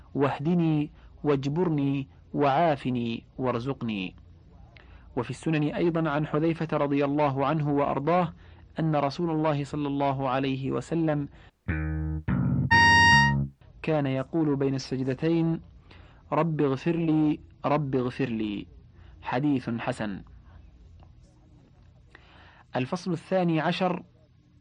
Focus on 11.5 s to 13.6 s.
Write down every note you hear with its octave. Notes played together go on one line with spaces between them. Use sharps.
D#2
F#1 B1
E2 G2 A#5
C#2